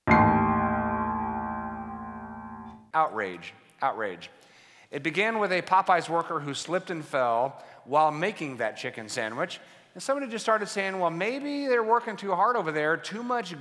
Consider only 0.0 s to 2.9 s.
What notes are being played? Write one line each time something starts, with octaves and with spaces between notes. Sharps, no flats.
A1 D#2 C7